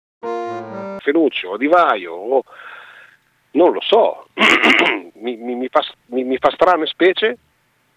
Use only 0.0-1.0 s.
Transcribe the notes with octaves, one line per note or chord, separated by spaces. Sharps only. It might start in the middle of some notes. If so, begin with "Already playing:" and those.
A#3 F4 A#4
A2
G3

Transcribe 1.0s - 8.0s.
Fenuccio o Di Vaio, o, non lo so, mi, mi, mi, fa, mi, fa, strano e specie